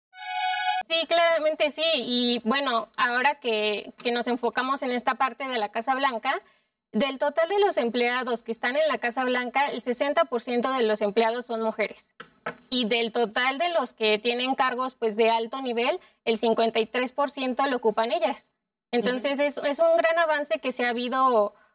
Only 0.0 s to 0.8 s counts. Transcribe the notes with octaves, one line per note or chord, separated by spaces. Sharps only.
F#5 G#5